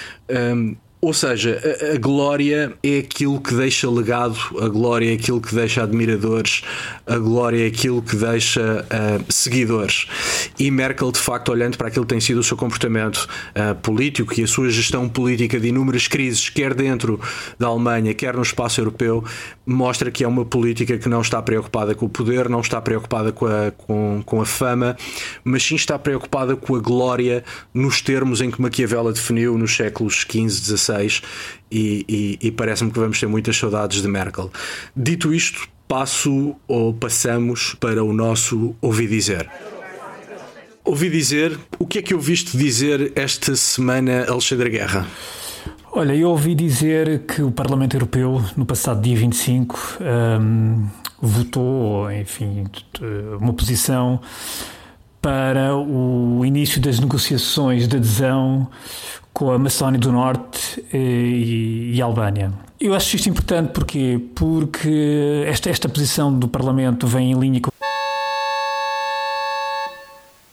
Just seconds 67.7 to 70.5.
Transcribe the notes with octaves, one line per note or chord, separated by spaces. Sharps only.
C#5 A5